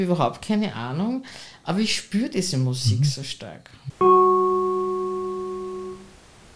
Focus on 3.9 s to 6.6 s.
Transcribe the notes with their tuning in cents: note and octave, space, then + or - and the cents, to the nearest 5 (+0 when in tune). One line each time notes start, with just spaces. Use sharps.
G3 +0 F#4 +0 C#6 -15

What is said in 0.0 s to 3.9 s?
überhaupt keine Ahnung, aber ich spüre diese Musik mhm. so stark.